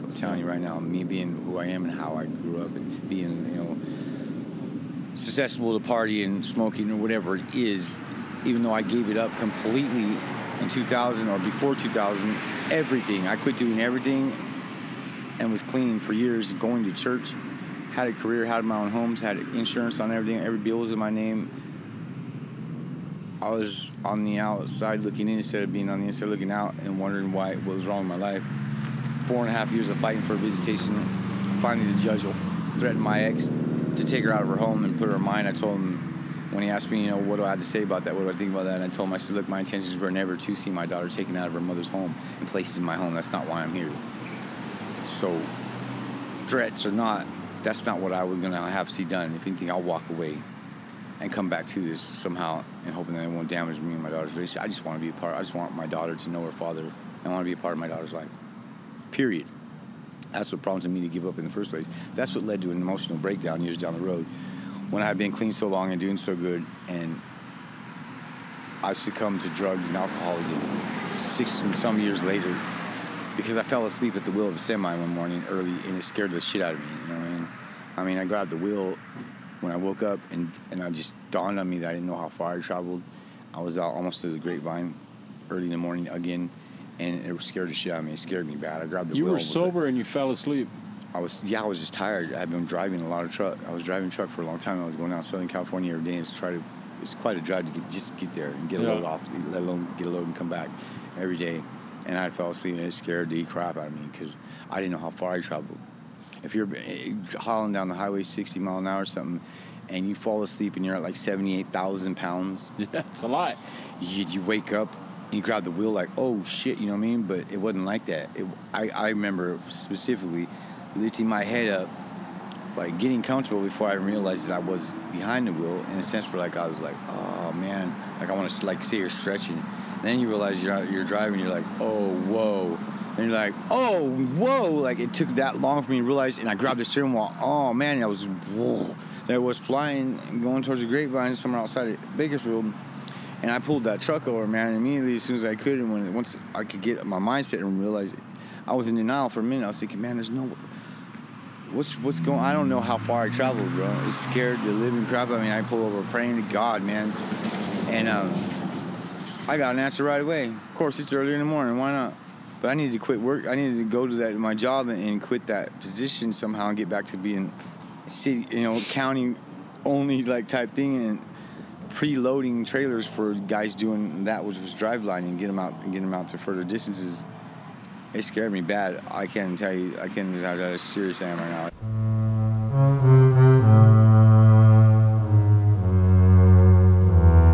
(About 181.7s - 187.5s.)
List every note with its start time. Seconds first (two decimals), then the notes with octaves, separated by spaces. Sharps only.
181.79 A2
182.73 C#3
183.03 C3
183.34 C3
183.65 A2
185.19 G#2
185.81 F#2
187.05 E2